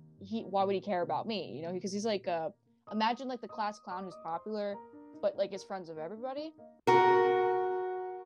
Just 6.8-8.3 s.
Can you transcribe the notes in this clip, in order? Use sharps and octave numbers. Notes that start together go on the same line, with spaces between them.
F#4 A#4